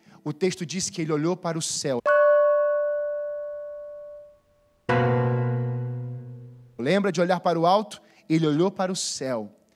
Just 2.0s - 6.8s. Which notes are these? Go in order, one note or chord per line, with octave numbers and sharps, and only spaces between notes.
D5 C#6 F#6
B2 A#3 F#4 B4 C5 B5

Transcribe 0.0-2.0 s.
o texto diz que ele olhou para o céu.